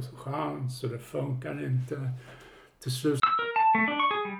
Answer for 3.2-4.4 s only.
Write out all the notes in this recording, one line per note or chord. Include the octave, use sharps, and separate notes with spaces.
E6
A#4
A5
A3
D4
C#6
G#4
G3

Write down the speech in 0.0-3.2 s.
chans och det funkar inte. Till slut